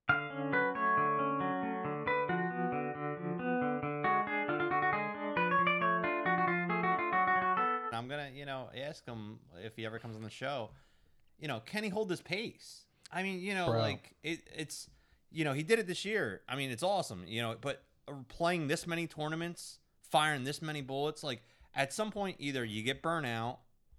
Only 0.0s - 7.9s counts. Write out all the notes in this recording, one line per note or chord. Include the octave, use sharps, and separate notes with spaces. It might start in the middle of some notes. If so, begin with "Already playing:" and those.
D3 F5
C#4
F#3 B4
A3 C#5
D3
C#4
F#3
A3
D3
D3 B4
F3 F#4
B3
D3
D3
F3
B3
D3
D3
G#3 F#4
D4 G#4
D3 F4
F4
D3 F#4
F#4
G#3 G#4
D4
F3 B4
C#5
F3
D5
A3 C#5
D4 F4
F3 F#4
F#4
F3 F4
A3 G#4
F#4
D4
F4
F#3 F#4
F#4
F#3
F#4
B3 A4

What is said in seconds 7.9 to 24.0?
I'm gonna, you know, ask him if he ever comes on the show. You know, can he hold his pace? I mean, you know, Bro. like it, it's, you know, he did it this year. I mean, it's awesome. You know, but playing this many tournaments, firing this many bullets, like at some point either you get burnout